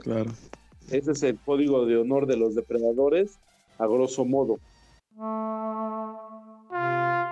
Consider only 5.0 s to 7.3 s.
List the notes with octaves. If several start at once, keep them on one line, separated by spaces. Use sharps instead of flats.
A3
C3 F4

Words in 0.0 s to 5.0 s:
Claro. Ese es el código de honor de los depredadores, a grosso modo.